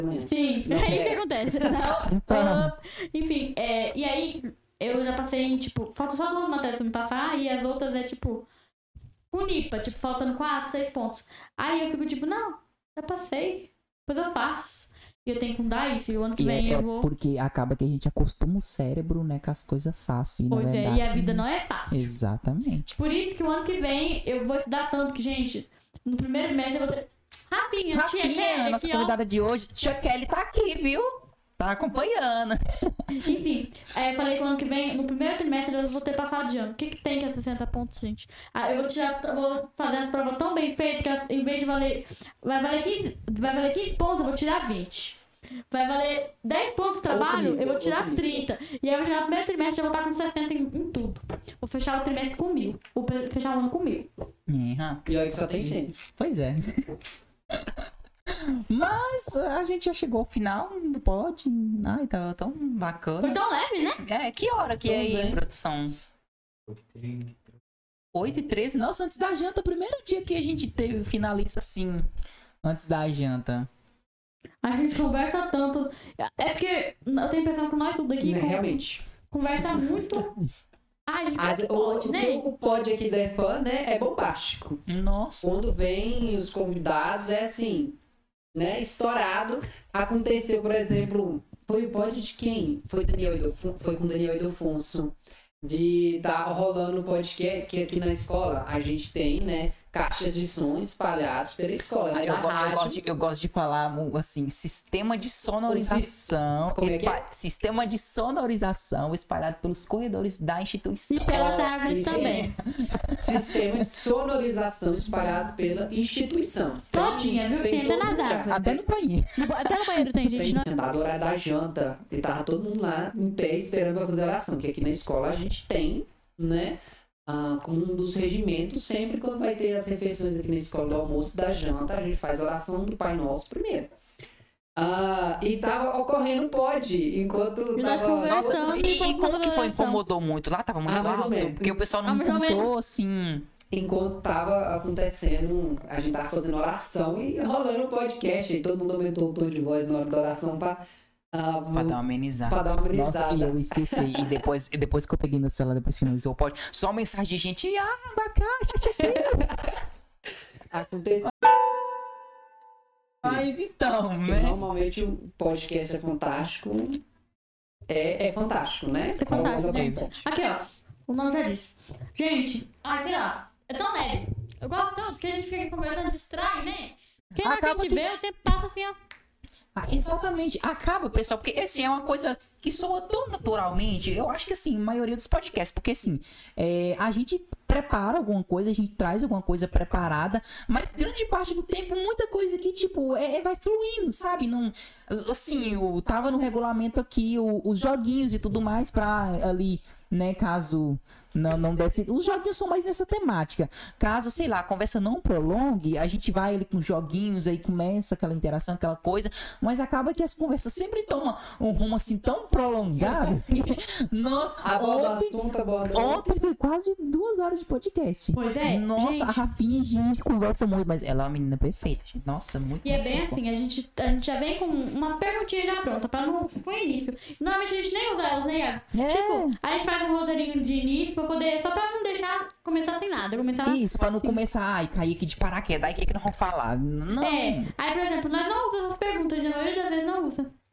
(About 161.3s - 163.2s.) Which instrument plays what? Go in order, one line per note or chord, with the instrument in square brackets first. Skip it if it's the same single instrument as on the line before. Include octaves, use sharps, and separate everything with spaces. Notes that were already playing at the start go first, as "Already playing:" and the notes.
[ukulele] B4 C5 A5 B5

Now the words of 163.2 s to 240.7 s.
Mas então, Porque né? normalmente o podcast é fantástico. É, é fantástico, né? É fantástico, gente. Aqui, ó. O nome já disse. Gente, ai, sei lá. É tão leve. Eu gosto tanto que a gente fica aqui conversando, distrai, né? Porque na hora que a Acaba gente vê, o tempo passa assim, ó. Ah, exatamente. Acaba, pessoal, porque assim, é uma coisa que soa tão naturalmente. Eu acho que assim, a maioria dos podcasts, porque assim, é, a gente prepara alguma coisa, a gente traz alguma coisa preparada, mas grande parte do tempo, muita coisa que, tipo, é, é- vai fluindo, sabe? Não, assim, o, tava no regulamento aqui o- os joguinhos e tudo mais pra ali, né, caso não, não desse. Os joguinhos são mais nessa temática. Caso, sei lá, a conversa não prolongue, a gente vai ali com os joguinhos, aí começa aquela interação, aquela coisa, mas acaba que as conversas sempre tomam um rumo assim tão prolongado. Nossa, Aborda o ontem, assunto, aborda. ontem foi quase duas horas de podcast. Pois é. Nossa, gente, a Rafinha, gente, conversa muito, mas ela é uma menina perfeita, gente. Nossa, muito E é bem muito assim, a gente, a gente já vem com umas perguntinhas já prontas, pra não pro início. Normalmente a gente nem usa elas, né? É. Tipo, a gente faz um roteirinho de início pra poder. Só pra não deixar começar sem nada. Começar Isso, pra não assim. começar, ai, cair aqui de paraquedas, aí o que, que nós vamos falar? Não. É. Aí, por exemplo, nós não usamos essas perguntas, a maioria das vezes não usa.